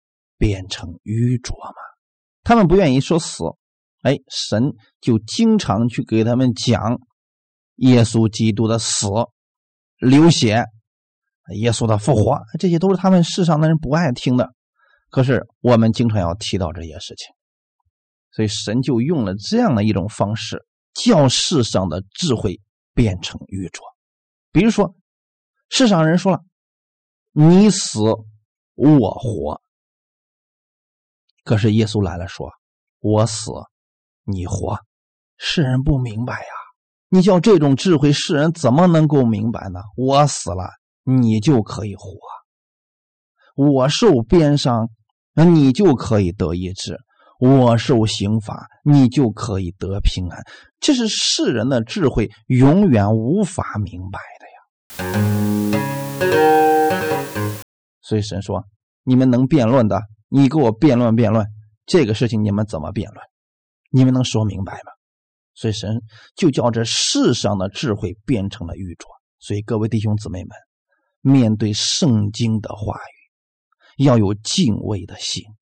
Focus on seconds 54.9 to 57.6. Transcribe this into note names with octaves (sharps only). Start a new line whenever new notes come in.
F#2
G#2
C#3
F#3
D#3
F#3
D#3
C#3
G#2